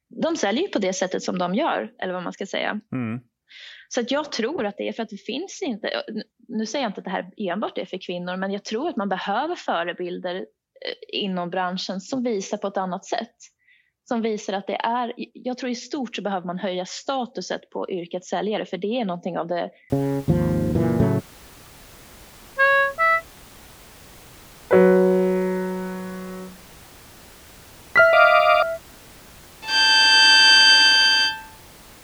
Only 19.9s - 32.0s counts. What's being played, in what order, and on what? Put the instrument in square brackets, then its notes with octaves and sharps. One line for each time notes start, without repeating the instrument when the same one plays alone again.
[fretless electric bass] C#3
G#1 D#2 F3
F#1 A#2 E3
A2 C#3 F#3 A3
[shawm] C#5
E5
[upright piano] F#3 B4
[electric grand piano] E5 F6 B6
[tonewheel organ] D#5 F5 D6
[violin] A5 G6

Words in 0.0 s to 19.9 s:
de säljer ju på det sättet som de gör, eller vad man ska säga. Mm. Så att jag tror att det är för att det finns inte, nu säger jag inte att det här enbart är för kvinnor, men jag tror att man behöver förebilder eh, inom branschen som visar på ett annat sätt. Som visar att det är, jag tror i stort så behöver man höja statuset på yrket säljare, för det är någonting av det